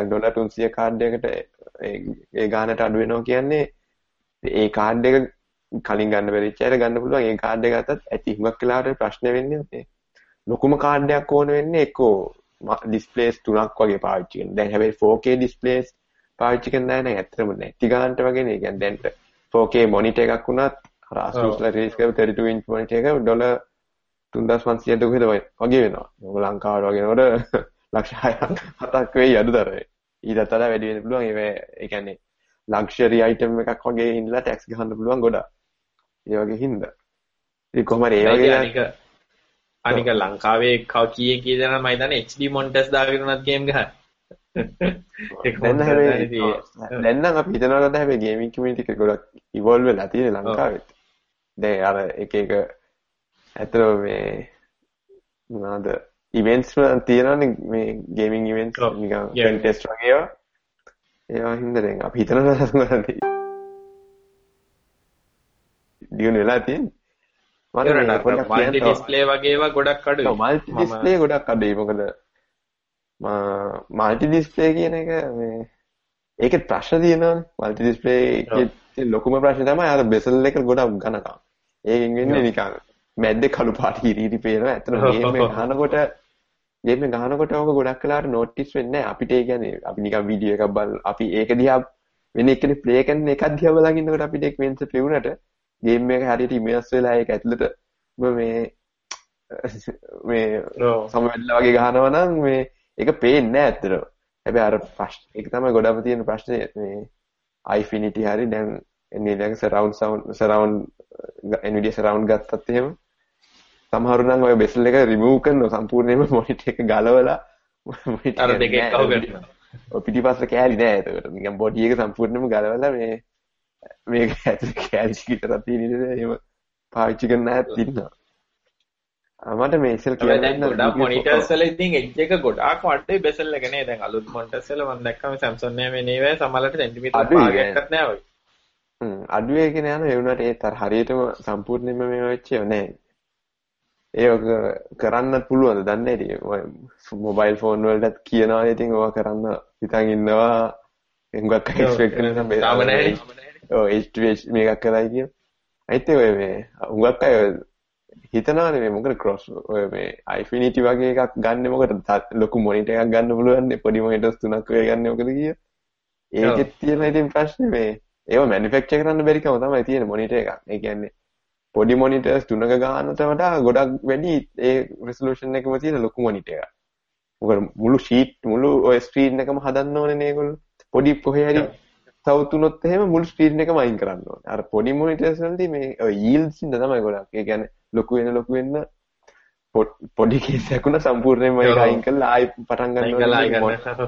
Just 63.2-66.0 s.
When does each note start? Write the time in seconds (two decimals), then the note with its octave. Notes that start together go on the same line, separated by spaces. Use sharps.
63.22 G4 G5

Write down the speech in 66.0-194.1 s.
දියුණු වෙලා තියෙන්නේ. මල්ටි ඩිස්ප්ලේ වගේ ඒවා ගොඩක් අඩුයි. මල්ටි ඩිස්ප්ලේ ගොඩක් අඩුයි. මොකද මල්ටි ඩිස්ප්ලේ කියන එක මේ ඒකෙත් ප්‍රශ්න තියෙනවානේ. මල්ටි ඩිස්ප්ලේ එකේ ලොකුම ප්‍රශ්නේ තමයි අර බෙසල් එක ගොඩක් ඝනකම්. ඒකෙන් වෙන්නේ නිකන් මැද්දේ කළු පාට හිරිරි පේනවා. ඇත්තටම ගේම් එක ගහනකොට ගේම් එක ගහනකොට ඕක ගොඩක් වෙලාවට නෝටිස් වෙන්නේ නැහැ. අපිට ඒ කියන්නේ අපි නිකන් වීඩියෝ එකක් බලලා අපි ඒක දිහා වෙන එකනේ ප්ලේ කරන එකක් දිහා බලන් ඉන්නකොට අපිට ඒක වෙනස පෙවුනට ගේම් එක හරියට ඉමර්ස් වෙලා ඒක ඇතුළට මේ මේ සමවැදලා වගේ ගහනවා නම් මේ ඒක පේන්නේ නැහැ ඇත්තටම. හැබැයි අර ප්‍රශ්න ඒක තමයි ගොඩම තියෙන ප්‍රශ්නේ මේ iFinity හරි දැන් Nvidia surround sound surround Nvidia surround ගත්තත් එහෙම සමහරු නම් ඔය බෙසල් එක රිමූව් කරනවා සම්පූර්ණයෙන්ම මොනිටර් එක ගලවලා අර දෙකෙන් කව කරනවා. ඔය පිටිපස්ස කෑලි නෑ ඒකට. නිකන් බොඩි එක සම්පූර්ණයෙන්ම ගලවලා මේ මේක ඇතුලේ කෑලි විතරක් තියෙන ඉතින් එහෙම පාවිච්චි කරන්න නැත් ඉන්නවා. මට මේ ඉස්සෙල් කියන්න ගොඩක් මොනිටර්ස් වල ඉතින් එජ් එක ගොඩාක් වටේ බෙසල් එක නේ. දැන් අලුත් මොනිටර්ස් වල මම දැක්කම Samsung නෑ මේ නේවැ සමහරට සෙන්ටිමීටර් පාගයක්වත් නෑ. ඔය. හ්ම් අඩුවේ කියන යන ඒ වුණාට ඒත් අර හරියටම සම්පූර්ණයෙන්ම මේ වෙච්ච නෑ. ඒක කරන්න පුළුවන්ද? දන්නේ නැටි මොබයිල් ෆෝන් වලටත් කියනවා ඉතින් ඕවා කරන්න හිතන් ඉන්නවා. අය එක්ස්පෙක්ට් කරන මේ ඔව් HTTP මේකක් කරලා කියන අයිත් ඔය මේ හුඟක් අය හිතනවානේ මේ මොකද ක්‍රොස් ඔය මේ Infinity වගේ එකක් ගන්න මොකටද ලොකු මොනිටර් එකක් ගන්න පුළුවන් පොඩි මොනිටර්ස් තුනක් ඔය ගන්න මොකද කිය ඒකෙත් තියෙන ඉතින් ප්‍රශ්නේ මේ ඒව මැනුෆැක්චර් කරන්න බැරි කම තමයි තියෙන මොනිටර් එකක් ඒ කියන්නේ පොඩි මොනිටර්ස් තුනක ගන්නට වඩා ගොඩක් වැඩි ඒ රෙසලූෂන් එකම තියෙන ලොකු මොනිටර් එකක්. මොකද මුළු ෂීට් මුළු ඔය ස්ක්‍රීන් එකම හදන්න ඕනේ නේ ඒගොල්ලෝ. පොඩි කොහේ හරි සවුතුනොත් එහෙම මුළු ස්ක්‍රීන් එකම අයින් කරන්න ඕනේ. අර පොඩි මොනිටර්ස් වලදී මේ ඔය යීල්ඩ්ස් ඉන්න තමයි ගොඩක්. ඒ කියන්නේ ලොකු වෙන ලොකු වෙන්න. පොඩි කේස් එකක් උනා සම්පූර්ණයෙන්ම ඒක අයින් කරලා ආයි පටන් ගන්න ඕනේ.